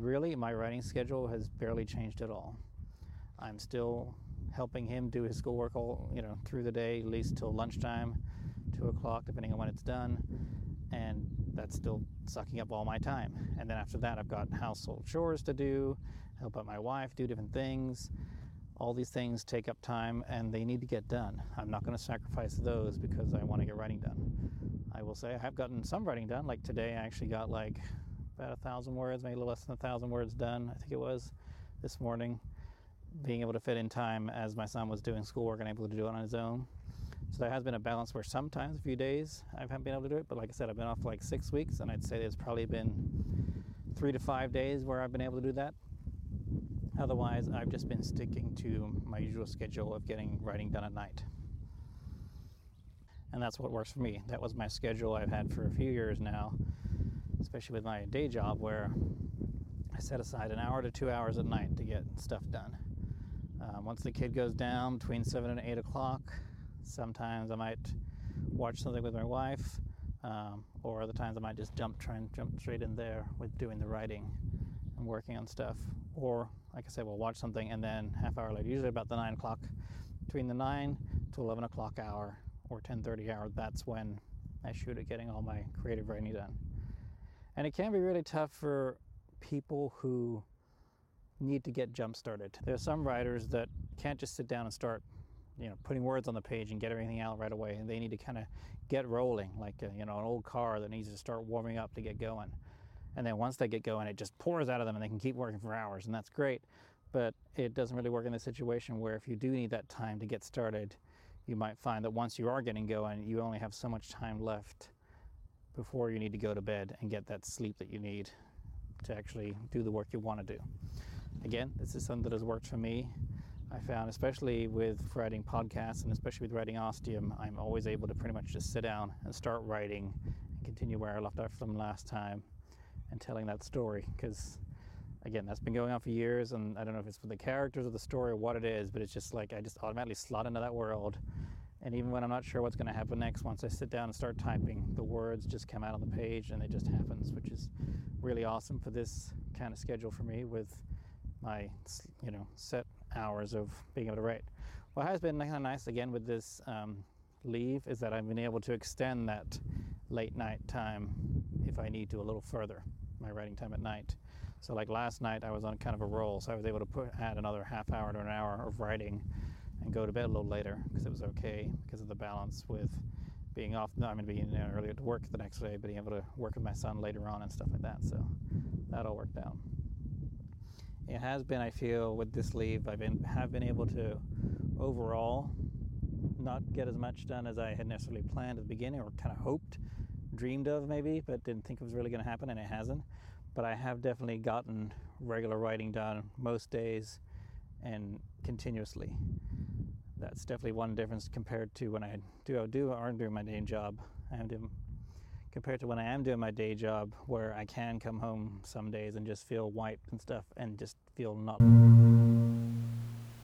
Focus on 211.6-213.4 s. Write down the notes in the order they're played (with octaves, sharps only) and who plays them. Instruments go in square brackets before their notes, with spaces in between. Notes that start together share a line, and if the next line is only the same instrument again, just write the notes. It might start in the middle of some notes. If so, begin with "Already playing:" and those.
Already playing: [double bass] A#2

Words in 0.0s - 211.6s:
really, my writing schedule has barely changed at all. I'm still helping him do his schoolwork all you know through the day, at least till lunchtime, two o'clock, depending on when it's done, and that's still sucking up all my time. And then after that, I've got household chores to do, help out my wife, do different things. All these things take up time and they need to get done. I'm not going to sacrifice those because I want to get writing done. I will say I have gotten some writing done. Like today, I actually got like about a thousand words, maybe a little less than a thousand words done, I think it was, this morning being able to fit in time as my son was doing schoolwork and able to do it on his own. So there has been a balance where sometimes a few days I haven't been able to do it, but like I said, I've been off like six weeks, and I'd say there's probably been three to five days where I've been able to do that. Otherwise, I've just been sticking to my usual schedule of getting writing done at night. And that's what works for me. That was my schedule I've had for a few years now, especially with my day job where I set aside an hour to two hours at night to get stuff done. Um, once the kid goes down between 7 and 8 o'clock, sometimes I might watch something with my wife, um, or other times I might just jump, try and jump straight in there with doing the writing and working on stuff. Or, like I said, we'll watch something and then half hour later, usually about the 9 o'clock, between the 9 to 11 o'clock hour or 10.30 hour, that's when I shoot at getting all my creative writing done. And it can be really tough for people who need to get jump started. There are some writers that can't just sit down and start, you know, putting words on the page and get everything out right away. And they need to kind of get rolling, like a, you know, an old car that needs to start warming up to get going. And then once they get going, it just pours out of them, and they can keep working for hours, and that's great. But it doesn't really work in the situation where if you do need that time to get started, you might find that once you are getting going, you only have so much time left before you need to go to bed and get that sleep that you need to actually do the work you want to do. Again, this is something that has worked for me. I found, especially with writing podcasts and especially with writing Ostium, I'm always able to pretty much just sit down and start writing and continue where I left off from last time and telling that story. Because, again, that's been going on for years, and I don't know if it's for the characters or the story or what it is, but it's just like I just automatically slot into that world. And even when I'm not sure what's going to happen next, once I sit down and start typing, the words just come out on the page and it just happens, which is really awesome for this kind of schedule for me with my you know set hours of being able to write. What has been kind of nice again with this um, leave is that I've been able to extend that late night time if I need to a little further, my writing time at night. So like last night I was on kind of a roll, so I was able to put add another half hour to an hour of writing and go to bed a little later because it was okay because of the balance with being off. No, I'm going to be in earlier to work the next day, being able to work with my son later on and stuff like that. So that all worked out it has been, I feel, with this leave, I've been have been able to overall not get as much done as I had necessarily planned at the beginning or kind of hoped, dreamed of maybe, but didn't think it was really going to happen, and it hasn't. But I have definitely gotten regular writing done most days and continuously. That's definitely one difference compared to when I do I do or doing my day job. I am doing compared to when I am doing my day job where I can come home some days and just feel wiped and stuff and just feel not